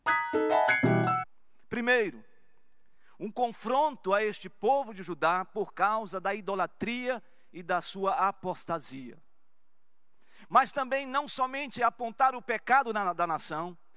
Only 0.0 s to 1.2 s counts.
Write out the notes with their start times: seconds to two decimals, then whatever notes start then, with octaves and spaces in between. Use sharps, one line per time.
0.06 A#5 D#6 F#6 G#6 B6
0.33 D#4 A4
0.50 D#5 E5 F#5 G#5 A5 B5
0.68 F#6 G#6 C7 C#7
0.83 B2 E3 G3 E4 G4
1.04 F#5 E6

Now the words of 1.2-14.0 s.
primeiro, um confronto a este povo de Judá por causa da idolatria e da sua apostasia. Mas também não somente apontar o pecado na, da nação,